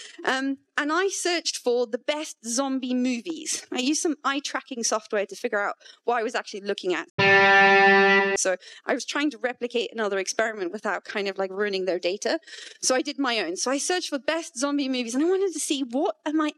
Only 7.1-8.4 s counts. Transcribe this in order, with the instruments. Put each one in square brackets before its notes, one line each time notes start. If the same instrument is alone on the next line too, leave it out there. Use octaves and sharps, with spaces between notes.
[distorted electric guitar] G3